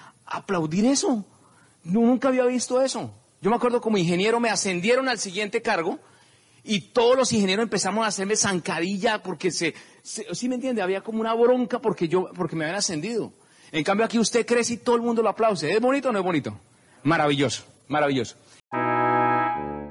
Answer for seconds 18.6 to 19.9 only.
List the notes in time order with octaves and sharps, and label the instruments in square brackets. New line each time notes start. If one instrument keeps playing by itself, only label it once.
[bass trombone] B2 [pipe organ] D#4 E4 [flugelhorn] G#5
[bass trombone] D2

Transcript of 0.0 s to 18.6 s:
a aplaudir eso? nunca había visto eso. Yo me acuerdo como ingeniero me ascendieron al siguiente cargo y todos los ingenieros empezamos a hacerme zancadilla porque se, se ¿sí me entiende? Había como una bronca porque yo, porque me habían ascendido. En cambio aquí usted crece y todo el mundo lo aplaude. ¿Es bonito o no es bonito? Maravilloso, maravilloso.